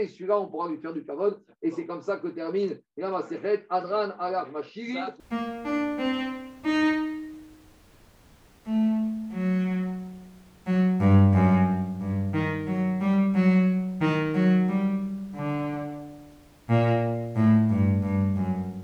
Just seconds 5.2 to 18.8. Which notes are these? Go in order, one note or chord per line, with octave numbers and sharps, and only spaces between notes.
A#3
D4
C4
D#4
A3
F#3
F#3
G2
F#2
G2
D#3
F#3
G3
F#3
D#3
F#3
G3
D3
A#2
A2
G2
G2
F#2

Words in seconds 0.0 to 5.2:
Et celui-là, on pourra lui faire du kavod. Et c'est comme ça que termine la Masterchet Adran Alach Mashiri.